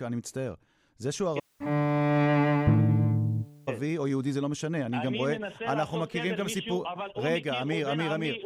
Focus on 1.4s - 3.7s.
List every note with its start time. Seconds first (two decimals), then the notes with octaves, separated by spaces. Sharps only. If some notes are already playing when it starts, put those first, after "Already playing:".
1.63 D3
2.67 A2 D#3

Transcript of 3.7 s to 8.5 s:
ערבי או יהודי זה לא משנה, אני גם אני רואה, מנסה אנחנו מכירים גם מישהו- סיפור... אבל רגע, אמיר, הוא אמיר, עמי, אמיר.